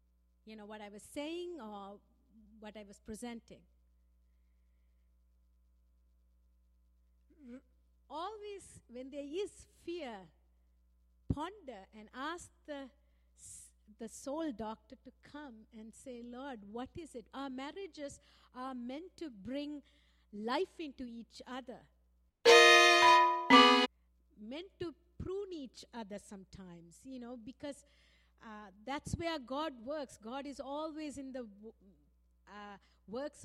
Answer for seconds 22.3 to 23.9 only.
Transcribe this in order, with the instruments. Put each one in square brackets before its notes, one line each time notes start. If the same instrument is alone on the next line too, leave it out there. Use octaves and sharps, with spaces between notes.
[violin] F4 D#5 [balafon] A#4
[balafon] B5
[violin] B3 G#4 [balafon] C4 D6